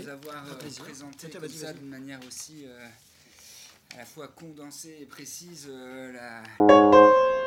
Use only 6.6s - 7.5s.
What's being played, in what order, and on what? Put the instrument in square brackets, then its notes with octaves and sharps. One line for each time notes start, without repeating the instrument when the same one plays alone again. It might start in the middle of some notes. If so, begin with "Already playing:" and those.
Already playing: [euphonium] G#2
[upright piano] C#5
C5